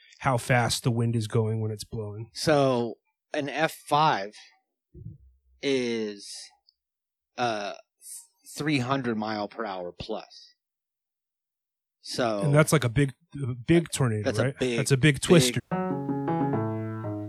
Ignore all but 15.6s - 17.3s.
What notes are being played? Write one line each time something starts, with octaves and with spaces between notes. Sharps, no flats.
F#3
C#3
C#3
E3
C#3
A2
G#2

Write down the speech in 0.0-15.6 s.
how fast the wind is going when it's blowing. So an F5 is uh 300 mile per hour plus. So And that's like a big big tornado, That's a big, that's a big big twister.